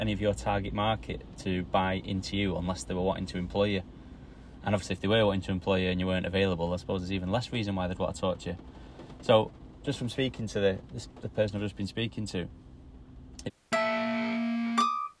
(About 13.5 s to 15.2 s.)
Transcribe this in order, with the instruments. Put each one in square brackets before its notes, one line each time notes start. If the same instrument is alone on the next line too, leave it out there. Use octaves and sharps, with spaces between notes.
[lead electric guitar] A#3 A5 [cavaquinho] E5
[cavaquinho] D6 D#6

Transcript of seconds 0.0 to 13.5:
any of your target market to buy into you unless they were wanting to employ you? And obviously, if they were wanting to employ you and you weren't available, I suppose there's even less reason why they'd want to talk to you. So, just from speaking to the the person I've just been speaking to, it